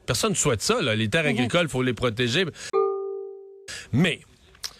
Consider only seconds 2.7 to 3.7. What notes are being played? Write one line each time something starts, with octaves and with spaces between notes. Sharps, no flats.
G4 A4 G5